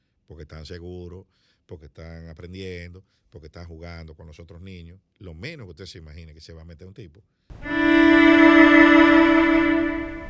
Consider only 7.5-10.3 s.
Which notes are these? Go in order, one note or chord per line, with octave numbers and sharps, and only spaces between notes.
D4 E4